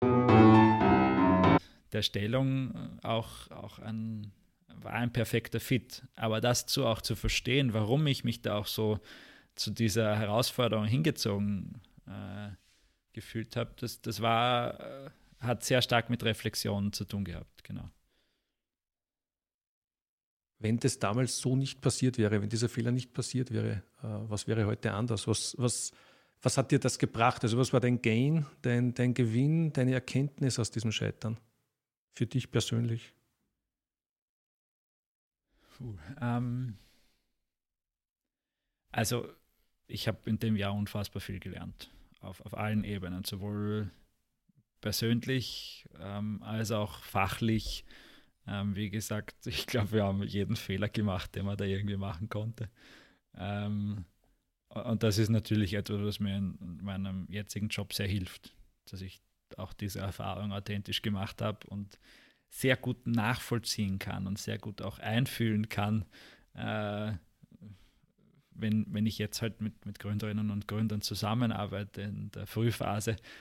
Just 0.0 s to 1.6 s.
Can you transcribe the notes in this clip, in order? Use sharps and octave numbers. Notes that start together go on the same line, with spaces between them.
B2
A2
A5
C2
F#2
A1